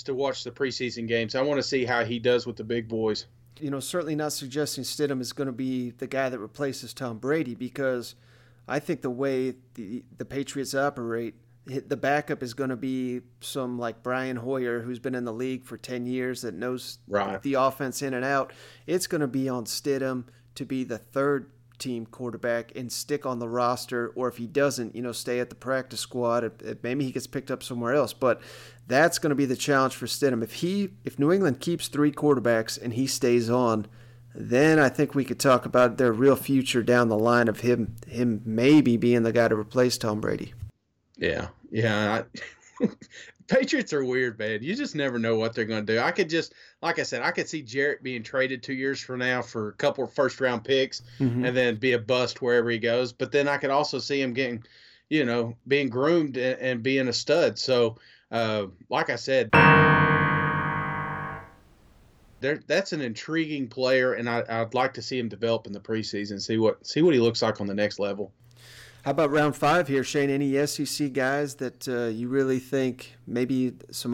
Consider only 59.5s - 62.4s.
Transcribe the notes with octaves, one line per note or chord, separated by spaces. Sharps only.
G1 F#2 D#3 A#4 E7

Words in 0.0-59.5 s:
to watch the preseason games. I want to see how he does with the big boys. You know, certainly not suggesting Stidham is going to be the guy that replaces Tom Brady because I think the way the the Patriots operate, the backup is going to be some like Brian Hoyer, who's been in the league for ten years, that knows right. the offense in and out. It's going to be on Stidham to be the third team quarterback and stick on the roster, or if he doesn't, you know, stay at the practice squad. Maybe he gets picked up somewhere else. But that's going to be the challenge for Stidham. If he, if New England keeps three quarterbacks and he stays on then I think we could talk about their real future down the line of him him maybe being the guy to replace Tom Brady. Yeah, yeah. I, Patriots are weird, man. You just never know what they're going to do. I could just, like I said, I could see Jarrett being traded two years from now for a couple of first round picks mm-hmm. and then be a bust wherever he goes. But then I could also see him getting, you know, being groomed and, and being a stud. So uh, like I said,